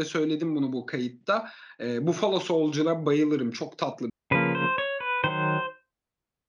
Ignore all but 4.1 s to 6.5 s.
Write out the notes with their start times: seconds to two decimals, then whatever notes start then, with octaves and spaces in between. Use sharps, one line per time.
4.31 C#3 F3 A#3 B4
4.55 C5
4.78 C#5
5.00 B4
5.24 D#3 F#3 C5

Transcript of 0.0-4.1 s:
söyledim bunu bu kayıtta. E, Buffalo Soldier'a bayılırım. Çok tatlı